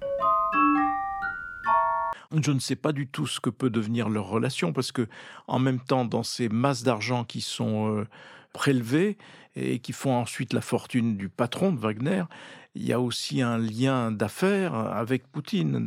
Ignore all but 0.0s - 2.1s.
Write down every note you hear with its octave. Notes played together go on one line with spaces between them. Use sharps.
C#5
E5 C6 D#6
D4 C#6 E6 G#6 E7
G5 D6 A#6
F6 F#6
E5 A5 A#5 C#6 F6 A6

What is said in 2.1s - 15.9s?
Je ne sais pas du tout ce que peut devenir leur relation parce que en même temps, dans ces masses d'argent qui sont euh, prélevées et qui font ensuite la fortune du patron de Wagner, il y a aussi un lien d'affaires avec Poutine.